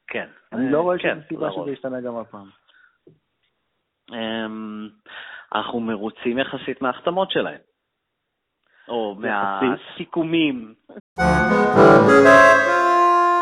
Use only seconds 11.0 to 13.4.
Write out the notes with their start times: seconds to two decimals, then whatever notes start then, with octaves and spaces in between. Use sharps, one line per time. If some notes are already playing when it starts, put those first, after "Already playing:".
11.19 D2 F3 F#5
11.49 G#3 B3
11.74 A2 D3 E3 G3
12.07 C#4 G#4
12.24 C5 C#5 E5
12.67 F4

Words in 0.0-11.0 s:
כן. אני לא רואה כן, סיבה שזה ישתנה גם הפעם. אמ, אנחנו מרוצים יחסית מההחתמות שלהם. או מהסיכומים,